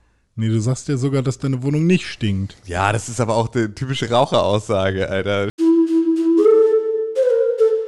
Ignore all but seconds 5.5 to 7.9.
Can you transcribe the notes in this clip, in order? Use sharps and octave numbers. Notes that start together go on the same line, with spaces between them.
E4
E4
E4
G#4
A4
C5
B4
A#4
A4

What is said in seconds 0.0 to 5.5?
Nee, du sagst ja sogar, dass deine Wohnung nicht stinkt. Ja, das ist aber auch die typische Raucheraussage, Alter.